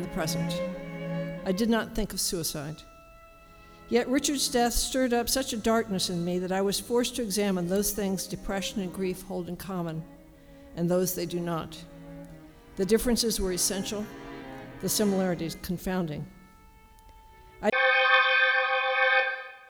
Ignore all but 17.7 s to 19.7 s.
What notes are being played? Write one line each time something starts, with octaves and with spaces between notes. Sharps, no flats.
C5 G5 C#6 D#6 G6 A6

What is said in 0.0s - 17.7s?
the present. I did not think of suicide. Yet Richard's death stirred up such a darkness in me that I was forced to examine those things depression and grief hold in common, and those they do not. The differences were essential, the similarities confounding. I